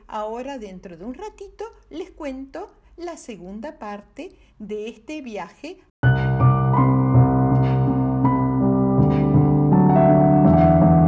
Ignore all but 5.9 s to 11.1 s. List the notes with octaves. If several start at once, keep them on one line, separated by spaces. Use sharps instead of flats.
C2 F#6
C2 D6
B5
C3 C6
C2
C3
C3
C3 B5
G3
D2
D2
F#3 A5
F#5
E5
D3
F#5
E2 E5
F#5
E5
E2 F#5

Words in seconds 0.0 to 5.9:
ahora dentro de un ratito les cuento la segunda parte de este viaje